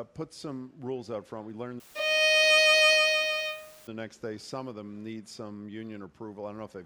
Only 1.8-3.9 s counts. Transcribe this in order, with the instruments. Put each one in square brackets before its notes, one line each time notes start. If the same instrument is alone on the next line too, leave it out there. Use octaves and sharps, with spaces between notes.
[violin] D#5